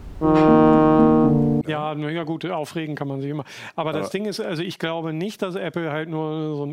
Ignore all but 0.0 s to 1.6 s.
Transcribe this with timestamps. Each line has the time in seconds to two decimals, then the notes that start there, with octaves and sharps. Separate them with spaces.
0.23 D#3 F3
0.48 A#3
0.74 A#3
0.98 A#3
1.24 D3